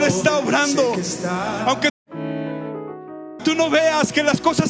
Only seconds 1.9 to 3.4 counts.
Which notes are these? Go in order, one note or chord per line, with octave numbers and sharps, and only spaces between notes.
D#3 A3 C#4 E4
B4
A4
G#4
F#4
D#4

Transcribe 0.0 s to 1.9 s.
está obrando. Aunque